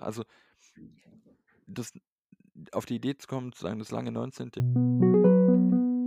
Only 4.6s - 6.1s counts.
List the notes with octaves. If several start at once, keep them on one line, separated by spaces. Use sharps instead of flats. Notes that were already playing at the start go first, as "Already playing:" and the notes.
Already playing: B2
B3
F#3 F#4
G#4
F#3 B4
B3
B3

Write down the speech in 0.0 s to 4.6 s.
also das auf die Idee zu kommen, zu sagen, das lange 19.